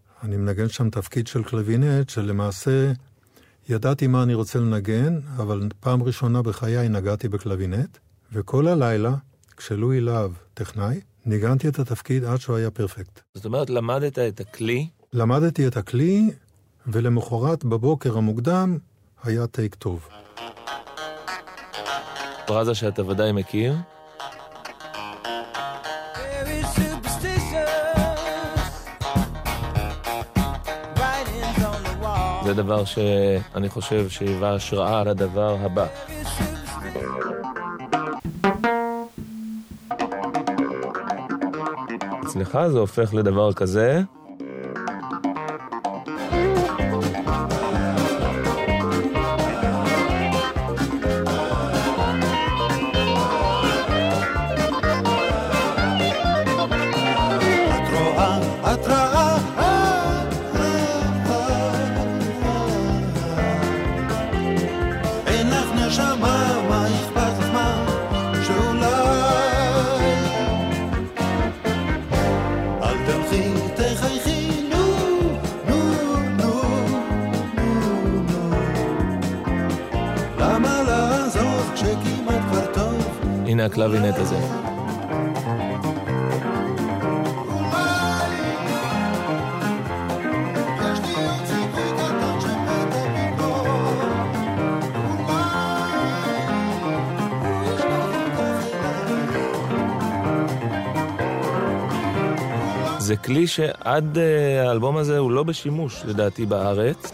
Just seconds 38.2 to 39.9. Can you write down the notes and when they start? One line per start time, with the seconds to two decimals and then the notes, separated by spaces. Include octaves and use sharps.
38.25 E3
38.34 F3
38.44 G3
38.55 A3
38.64 A#3
39.18 A3
39.71 A3